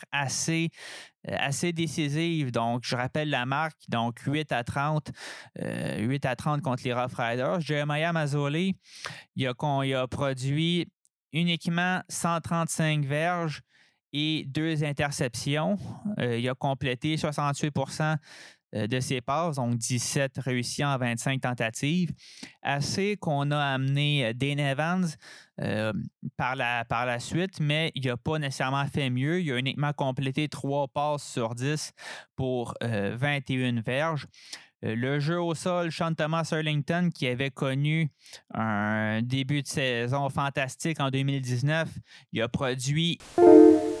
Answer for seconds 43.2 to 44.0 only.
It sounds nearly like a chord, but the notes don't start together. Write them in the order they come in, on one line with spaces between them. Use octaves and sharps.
F4 A4 D#4